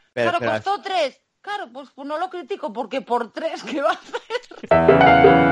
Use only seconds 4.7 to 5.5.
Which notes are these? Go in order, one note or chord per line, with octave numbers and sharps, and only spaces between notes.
E2 E5
C#3 E3 E5
F#5
E2 F5
C#3 E3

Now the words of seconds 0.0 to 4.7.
pero- claro, pero- costó 3. Claro, pues, pues no lo critico porque por 3, ¿qué va a hacer?